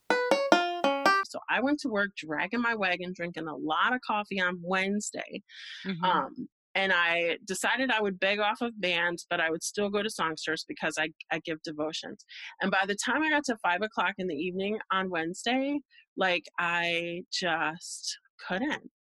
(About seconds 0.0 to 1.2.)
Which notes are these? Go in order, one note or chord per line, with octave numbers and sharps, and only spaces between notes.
B4
C#5
F4
C#4
G4